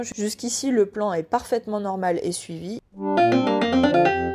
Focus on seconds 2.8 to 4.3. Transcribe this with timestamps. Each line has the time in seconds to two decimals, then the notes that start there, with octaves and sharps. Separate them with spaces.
2.95 G3 D4
3.17 A#2 F4
3.32 C4
3.39 G3 D4
3.47 A#3
3.61 F2 A#3
3.72 C4
3.83 D3 F3 D4
3.94 F4
4.05 F2 G4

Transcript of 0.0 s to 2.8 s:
Jusqu'ici, le plan est parfaitement normal et suivi.